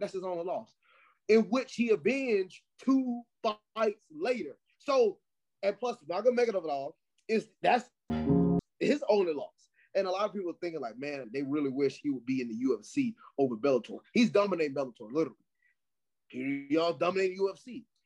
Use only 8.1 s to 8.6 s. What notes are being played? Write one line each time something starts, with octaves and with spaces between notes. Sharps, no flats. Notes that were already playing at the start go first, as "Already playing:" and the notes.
Already playing: D#2
C#3 F3